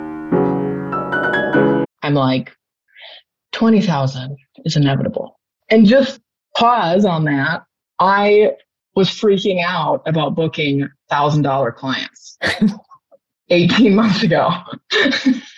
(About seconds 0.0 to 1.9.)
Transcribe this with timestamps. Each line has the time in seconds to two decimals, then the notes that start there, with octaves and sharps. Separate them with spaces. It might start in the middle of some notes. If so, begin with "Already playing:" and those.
Already playing: D#2
0.32 E2 C#3 F#3
0.92 E6
1.12 F#6
1.23 F#6
1.33 G#6
1.53 C#2 C#3 E3 F#6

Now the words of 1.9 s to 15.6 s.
I'm like, 20,000 is inevitable. And just pause on that. I was freaking out about booking thousand dollar clients 18 months ago.